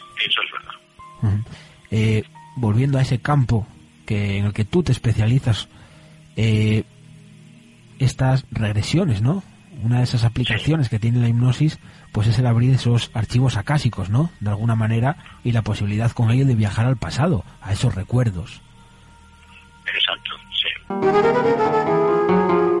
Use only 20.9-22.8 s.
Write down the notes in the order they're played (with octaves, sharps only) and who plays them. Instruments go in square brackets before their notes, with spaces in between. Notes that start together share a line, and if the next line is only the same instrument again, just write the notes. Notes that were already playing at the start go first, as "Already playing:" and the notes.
Already playing: [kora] G3 A#3
[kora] D#3 [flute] G4
[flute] G#4
[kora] C3 [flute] A#4
[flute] B4
[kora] C#3 [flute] A#4
[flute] A4
[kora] D#3
[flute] A4
[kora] E3 [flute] G#4
[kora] F3
F#3
F3